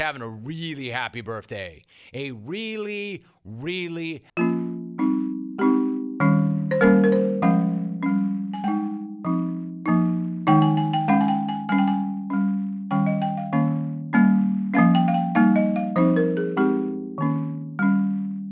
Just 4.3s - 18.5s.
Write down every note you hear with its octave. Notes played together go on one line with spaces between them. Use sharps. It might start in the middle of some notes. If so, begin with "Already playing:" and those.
F3 A#3 C#4 F4
G3 C4 D#4
G#3 C4 D#4 G4
D#3 G3 C#4
C5
G3 A#3 C#4 A#4
A#4
C5
F3 G#3 C#4 F5
G3 C#4
G#5
G#3 D#4 G5
F3 C4 D#4
F3 A#3 D#4
D#3 G#3 D#4 G5
G#5
G#5
G5
G#3 C#4 F5
G#5
G5
G#5
G3 C#4 G#5
G5
G#5
G3 C#4
D#3 G3 C#4 G5
D#5
G5
F5
D#3 A#3 C#4 F5
G3 A#3 C#4
F3 A#3 C#4 F5
G5
F5
G5
G3 A#3 D#4 F5
D#5
F5
F3 C4 D#4 C5
A#4
G#4
G#3 C4 D#4 G4
D#3 A#3 C#4
G3 C#4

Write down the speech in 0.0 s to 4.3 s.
having a really happy birthday. A really, really